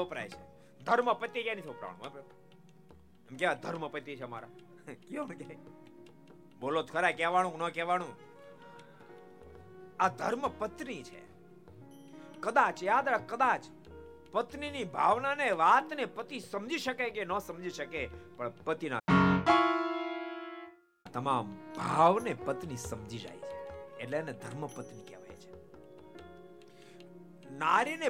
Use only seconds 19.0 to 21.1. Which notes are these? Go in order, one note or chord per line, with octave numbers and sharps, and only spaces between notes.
B1 F#2 C#3 C#6
E4 F4 F5 G#5 C#6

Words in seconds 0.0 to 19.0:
વપરાય છે. ધર્મ પતિ ક્યાં નથી વપરાવાનું એમ કે ધર્મ પતિ છે મારા? કયો કે? બોલો તો ખરા, કહેવાનું, ન કહેવાનું? આ ધર્મ પત્ની છે. કદાચ, યાદ રાખ, કદાચ પત્નીની ભાવનાને, વાતને પતિ સમજી શકે કે ન સમજી શકે, પણ પતિના